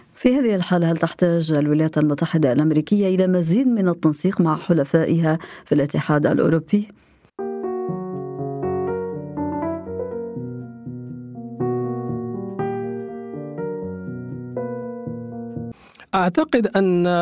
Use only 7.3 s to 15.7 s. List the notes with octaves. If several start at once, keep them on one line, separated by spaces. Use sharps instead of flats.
A#3 G4
A#3 F#4
F#3
C#3
C#3
F#2 F#4
F#2 A#4
D3
F#2 D4
D4
F#2 E4
F#2 A#4
B4
A#3 A#4
B2
A#3
B2
B2
A#3
B2 F#4
A#3
A#2
G3
A#2 G4
A#3
A#3
D3
F#3 A#4
F#2
B2
B2
A#3 B4
A#3
A#2
A#3
A#2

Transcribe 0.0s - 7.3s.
في هذه الحالة هل تحتاج الولايات المتحدة الأمريكية إلى مزيد من التنسيق مع حلفائها في الاتحاد الأوروبي؟